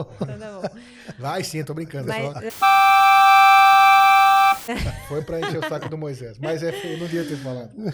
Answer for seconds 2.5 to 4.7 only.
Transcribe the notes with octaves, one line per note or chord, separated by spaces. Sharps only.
G5 D6 E6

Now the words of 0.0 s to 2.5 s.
Tá bom. Vai sim, eu tô brincando. é Mas,